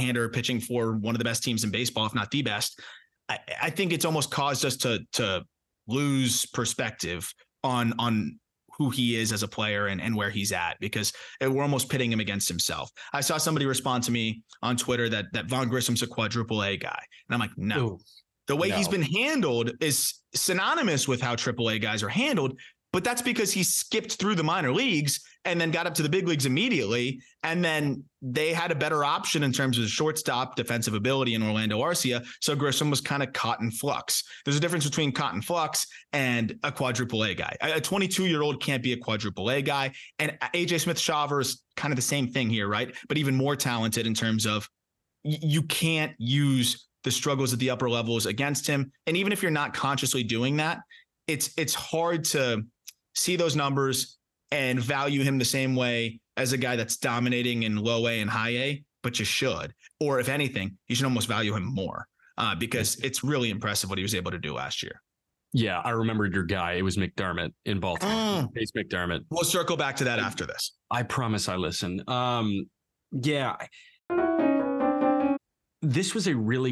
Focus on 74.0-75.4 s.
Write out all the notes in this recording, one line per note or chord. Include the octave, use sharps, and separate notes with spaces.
F4
E4 F#4
C#4 D#4
B3 C#4
C4 D4
C4 D4
C#4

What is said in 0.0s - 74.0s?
hander pitching for one of the best teams in baseball, if not the best. I, I think it's almost caused us to to lose perspective on on who he is as a player and, and where he's at because we're almost pitting him against himself. I saw somebody respond to me on Twitter that that Vaughn Grissom's a quadruple A guy. And I'm like, no. Ooh, the way no. he's been handled is synonymous with how triple A guys are handled but that's because he skipped through the minor leagues and then got up to the big leagues immediately. And then they had a better option in terms of shortstop defensive ability in Orlando Arcia. So Grissom was kind of caught in flux. There's a difference between caught in flux and a quadruple A guy. A 22 year old can't be a quadruple A guy. And AJ Smith Shawver is kind of the same thing here, right? But even more talented in terms of you can't use the struggles at the upper levels against him. And even if you're not consciously doing that, it's it's hard to see those numbers and value him the same way as a guy that's dominating in low A and high A, but you should. Or if anything, you should almost value him more uh, because it's really impressive what he was able to do last year. Yeah, I remembered your guy. It was McDermott in Baltimore. Mm. McDermott. We'll circle back to that after this. I promise I listen. Um, yeah,